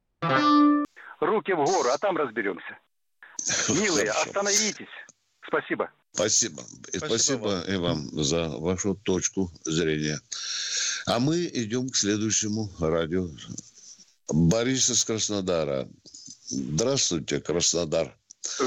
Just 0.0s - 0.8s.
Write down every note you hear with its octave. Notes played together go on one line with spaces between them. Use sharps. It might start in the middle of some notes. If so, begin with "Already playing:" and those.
E3
C3
D4